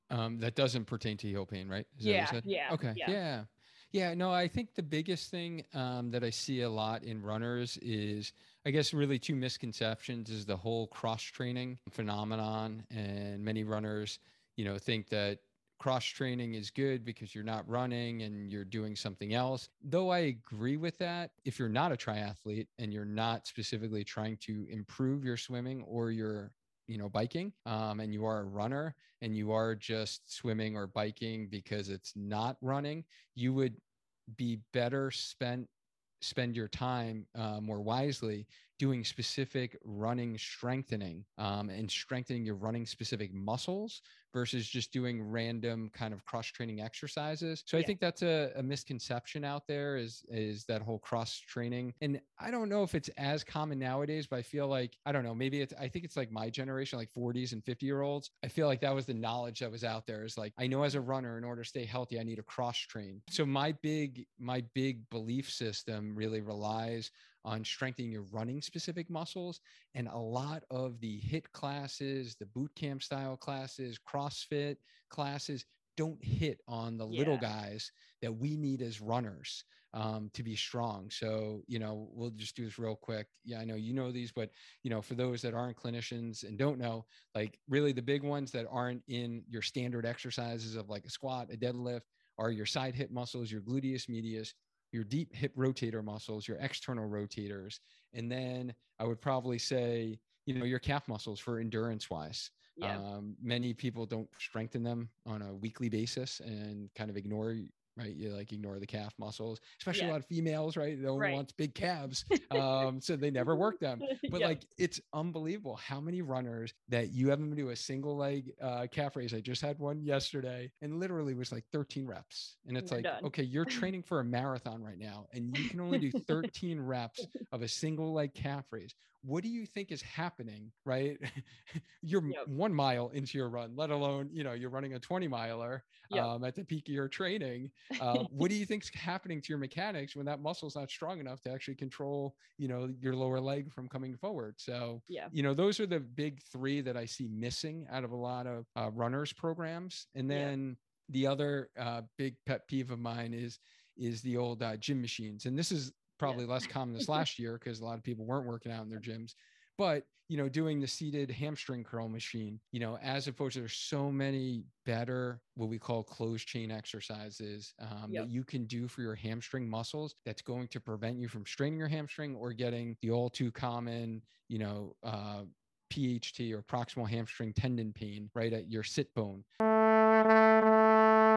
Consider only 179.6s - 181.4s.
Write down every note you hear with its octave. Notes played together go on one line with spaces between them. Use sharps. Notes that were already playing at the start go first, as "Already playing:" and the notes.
Already playing: A3
A3
A3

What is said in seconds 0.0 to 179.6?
Um, that doesn't pertain to heel pain right? Is that what you yeah yeah okay yeah. yeah yeah no i think the biggest thing um, that i see a lot in runners is i guess really two misconceptions is the whole cross training phenomenon and many runners you know think that cross training is good because you're not running and you're doing something else. Though I agree with that, if you're not a triathlete and you're not specifically trying to improve your swimming or your you know biking um, and you are a runner and you are just swimming or biking because it's not running you would be better spent spend your time uh, more wisely doing specific running strengthening um, and strengthening your running specific muscles versus just doing random kind of cross training exercises. So yeah. I think that's a, a, misconception out there is is that whole cross training. And I don't know if it's as common nowadays, but I feel like I don't know, maybe it's I think it's like my generation, like 40s and 50 year olds. I feel like that was the knowledge that was out there. Is like I know as a runner, in order to stay healthy, I need to cross train. So my big my big belief system really relies on strengthening your running specific muscles. And a lot of the HIT classes, the boot camp style classes, CrossFit classes don't hit on the yeah. little guys that we need as runners um, to be strong. So, you know, we'll just do this real quick. Yeah, I know you know these, but, you know, for those that aren't clinicians and don't know, like really the big ones that aren't in your standard exercises of like a squat, a deadlift, are your side hip muscles, your gluteus medius, your deep hip rotator muscles, your external rotators, and then I would probably say, you know, your calf muscles for endurance wise. Yeah. Um, many people don't strengthen them on a weekly basis and kind of ignore right? You like ignore the calf muscles, especially yeah. a lot of females, right? No one right. wants big calves. Um, so they never work them. But yep. like it's unbelievable how many runners that you have them do a single leg uh, calf raise. I just had one yesterday and literally was like 13 reps. And it's like, done. okay, you're training for a marathon right now, and you can only do 13 reps of a single leg calf raise what do you think is happening right you're yep. one mile into your run let alone you know you're running a 20 miler yep. um, at the peak of your training uh, what do you think's happening to your mechanics when that muscle's not strong enough to actually control you know your lower leg from coming forward so yeah you know those are the big three that i see missing out of a lot of uh, runners programs and then yeah. the other uh, big pet peeve of mine is is the old uh, gym machines and this is probably yeah. less common this last year because a lot of people weren't working out in their gyms but you know doing the seated hamstring curl machine you know as opposed to there's so many better what we call closed chain exercises um, yep. that you can do for your hamstring muscles that's going to prevent you from straining your hamstring or getting the all too common you know uh, PHT or proximal hamstring tendon pain right at your sit bone.